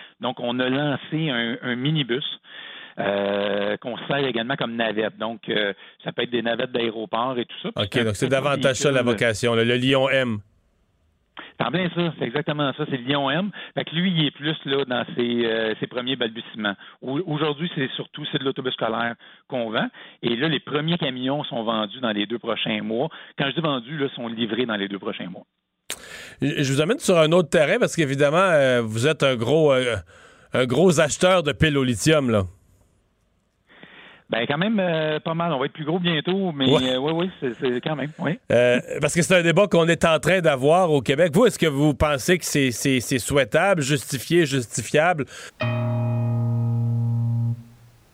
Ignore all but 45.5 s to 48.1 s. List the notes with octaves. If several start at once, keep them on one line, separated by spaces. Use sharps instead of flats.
A#2 D#5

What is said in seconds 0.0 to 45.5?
Donc, on a lancé un, un minibus euh, qu'on sert également comme navette. Donc, euh, ça peut être des navettes d'aéroport et tout ça. OK, donc c'est davantage ça la vocation, là, le Lion M. En plein ça, c'est exactement ça. C'est le Lion M. Fait que lui, il est plus là dans ses, euh, premiers balbutiements. Au- Aujourd'hui, c'est surtout c'est de l'autobus scolaire qu'on vend. Et là, les premiers camions sont vendus dans les deux prochains mois. Quand je dis vendus, là, sont livrés dans les deux prochains mois. Je je vous amène sur un autre terrain parce qu'évidemment, euh, vous êtes un gros, euh, un gros acheteur de piles au lithium, là. Ben quand même euh, pas mal. On va être plus gros bientôt, mais Ouais. euh, oui, oui, c'est- c'est quand même. Oui. Euh, parce que c'est un débat qu'on est en train d'avoir au Québec. Vous, est-ce que vous pensez que c'est c'est- c'est souhaitable, justifié, justifiable